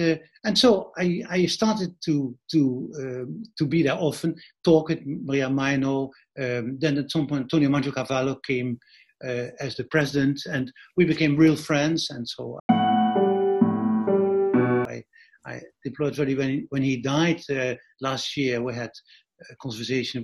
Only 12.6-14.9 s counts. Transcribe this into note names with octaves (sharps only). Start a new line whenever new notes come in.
A2 F#5
G3
A2
G3
B2